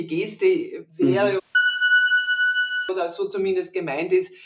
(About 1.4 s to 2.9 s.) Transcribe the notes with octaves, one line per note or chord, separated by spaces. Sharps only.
F#6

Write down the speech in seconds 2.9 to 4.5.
oder so zumindest gemeint ist.